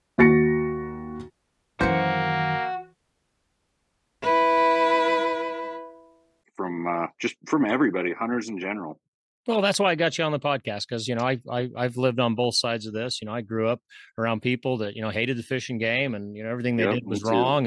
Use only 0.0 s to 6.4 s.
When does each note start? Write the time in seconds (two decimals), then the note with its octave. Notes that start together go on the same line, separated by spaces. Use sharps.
0.18 D#2 F#4 A6 A#6 C#7
1.81 F#2 D#3 E3 A#3 F#4 C5 C#7
4.23 E4 B4